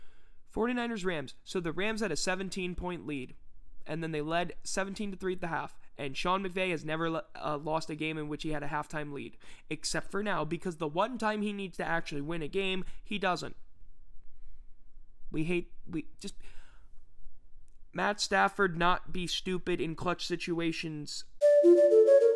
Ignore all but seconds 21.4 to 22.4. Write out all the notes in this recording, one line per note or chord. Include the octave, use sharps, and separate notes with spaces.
D5
F4
D5
A4
C#5
A#4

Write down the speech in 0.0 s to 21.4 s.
49ers Rams. So the Rams had a 17 point lead and then they led 17 to 3 at the half. And Sean McVay has never uh, lost a game in which he had a halftime lead, except for now because the one time he needs to actually win a game, he doesn't. We hate we just Matt Stafford not be stupid in clutch situations